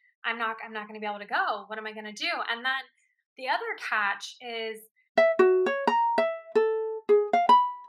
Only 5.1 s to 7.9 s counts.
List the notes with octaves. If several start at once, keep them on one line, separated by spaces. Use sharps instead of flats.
E5
F#4
C#5
A#5
E5
A4
G#4
F5
B5